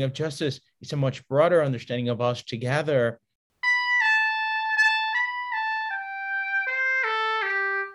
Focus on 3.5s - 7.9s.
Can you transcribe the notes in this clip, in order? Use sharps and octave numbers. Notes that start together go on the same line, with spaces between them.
B5
A5
A5
B5
A5
G5
C5
A4
G4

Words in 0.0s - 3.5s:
of justice is a much broader understanding of us together